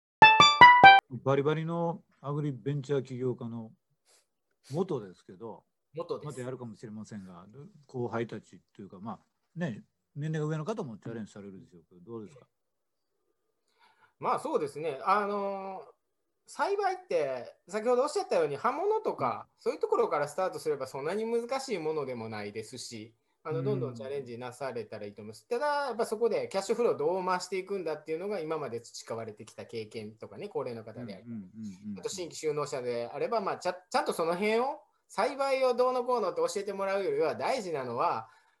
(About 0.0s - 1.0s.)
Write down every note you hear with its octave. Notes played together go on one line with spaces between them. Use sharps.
A5
D6
B5
G5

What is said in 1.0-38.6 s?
バリバリのアグリベンチャー起業家の元ですけど、元ですまた。やるかもしれませんが、後輩たちというか、まあね、年齢が上の方もチャレンジされるでしょうけど、どうですか？まあそうですね。あのー栽培って先ほどおっしゃったように刃物とかそういうところからスタートすればそんなに難しいものでもないですしあうん。のどんどんチャレンジなされたらいいと思います。ただやっぱそこでキャッシュフローどう回していくんだっていうのが今まで培われてきた経験とかね高齢の方であるうんうんうんうんあと新規就農者であれば、まあ、ちゃちゃんとその辺を栽培をどうのこうのって教えてもらうよりは大事なのは